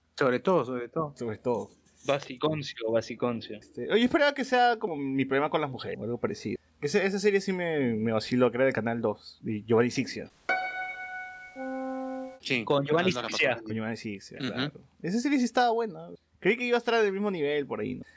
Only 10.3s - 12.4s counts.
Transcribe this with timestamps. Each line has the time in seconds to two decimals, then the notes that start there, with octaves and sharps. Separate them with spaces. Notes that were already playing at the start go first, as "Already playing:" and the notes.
10.49 F#5
11.57 C4